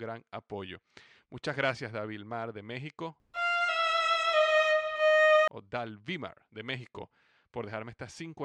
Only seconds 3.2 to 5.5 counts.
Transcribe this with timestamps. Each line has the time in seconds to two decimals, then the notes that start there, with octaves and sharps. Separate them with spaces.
3.36 F5
3.69 E5
4.33 D#5
4.98 D#5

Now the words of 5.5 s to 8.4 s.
o Dalvimar de México, por dejarme estas cinco